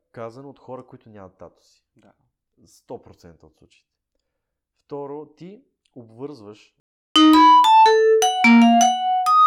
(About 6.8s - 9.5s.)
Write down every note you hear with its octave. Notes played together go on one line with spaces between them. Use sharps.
D#4
B5
A5
A4
F#5
A#3
F5
F#5
D#6